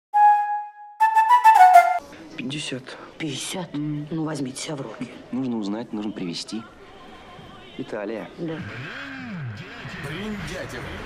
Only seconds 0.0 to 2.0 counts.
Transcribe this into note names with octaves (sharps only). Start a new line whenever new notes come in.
G#5
A5
A5
B5
A5
G#5
F#5
F5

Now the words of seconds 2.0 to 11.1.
50. 50? Ну, возьмите себя в руки. Нужно узнать, нужно привезти. Италия. Да. Бриндятин